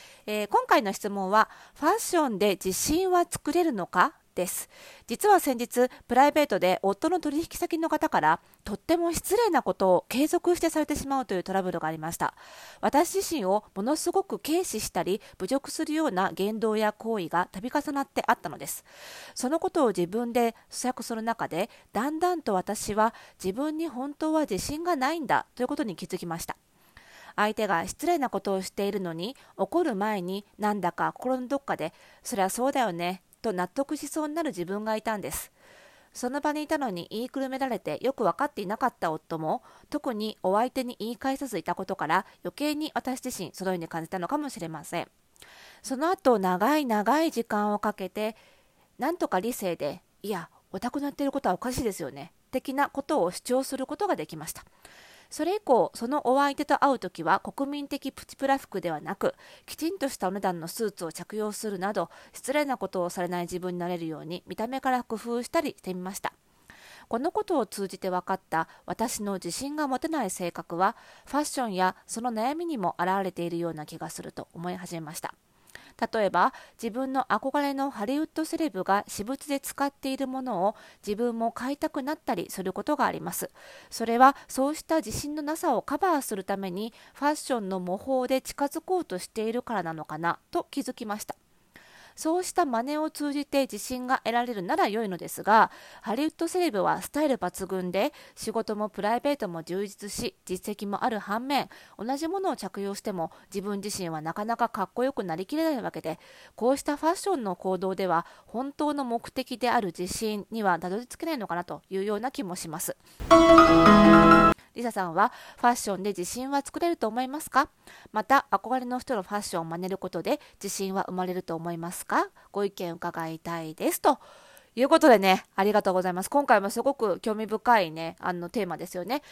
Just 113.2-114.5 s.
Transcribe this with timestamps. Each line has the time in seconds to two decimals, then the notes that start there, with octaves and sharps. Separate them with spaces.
113.31 E4 C#6
113.49 E4
113.58 D#6
113.67 E3
113.86 G#3 D#6
114.05 E3
114.13 E6
114.22 E3
114.31 E6